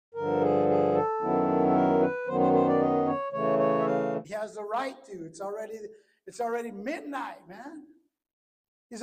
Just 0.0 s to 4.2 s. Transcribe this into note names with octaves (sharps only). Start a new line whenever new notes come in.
G2 D3 F3 A#4
G#4
G#4
A4
F#2 D#3 F#3 B3 E4
A4
A#4
B4
F#2 D#3 F#3 B3 C5
C5
C5
D5
D#5
C#5
C#3 E3 A3 C#5
C#5
E5
F5